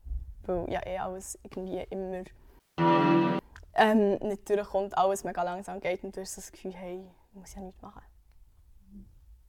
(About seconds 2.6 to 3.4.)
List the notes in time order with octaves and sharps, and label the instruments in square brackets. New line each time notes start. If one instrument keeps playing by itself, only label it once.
[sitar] E2 [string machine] D3 F#3 B3 D4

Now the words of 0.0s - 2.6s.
Weil ja eh alles irgendwie immer